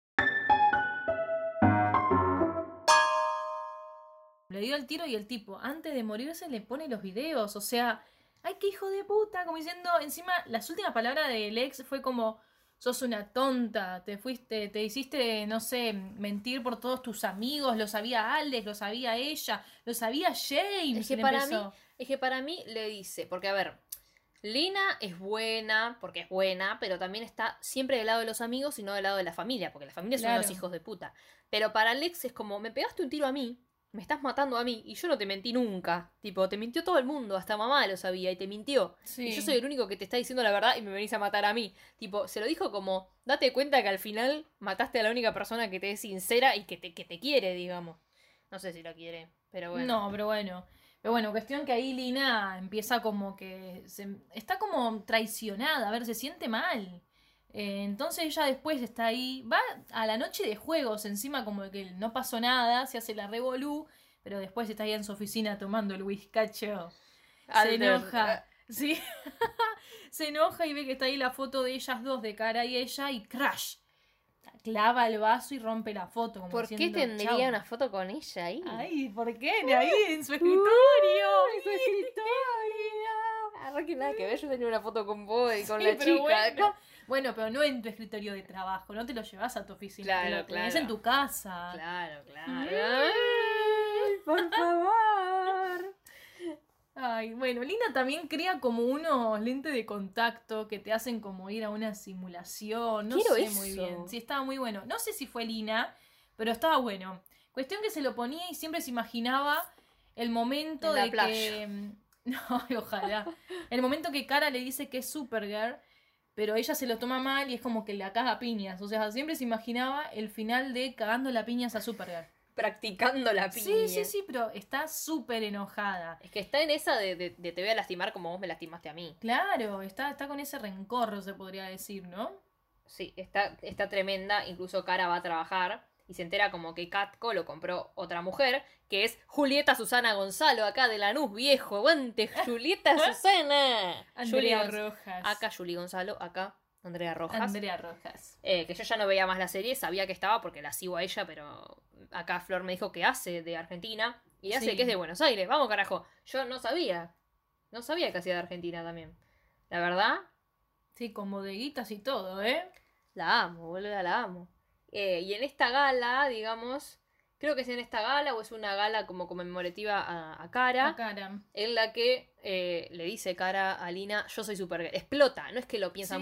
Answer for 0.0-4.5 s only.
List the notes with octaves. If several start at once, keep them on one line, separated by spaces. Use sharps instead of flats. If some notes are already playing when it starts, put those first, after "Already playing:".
A6
G#5
F#6
E5
G#2
C6
F#2
E4
D#5 A#5 C6 D6 D#6 G#6